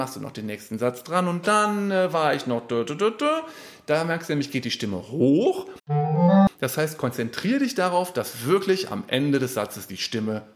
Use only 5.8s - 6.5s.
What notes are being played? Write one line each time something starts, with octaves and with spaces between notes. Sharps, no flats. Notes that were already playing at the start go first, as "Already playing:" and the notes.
D3
D#3
F3
G3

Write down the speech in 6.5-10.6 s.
Das heißt, konzentriere dich darauf, dass wirklich am Ende des Satzes die Stimme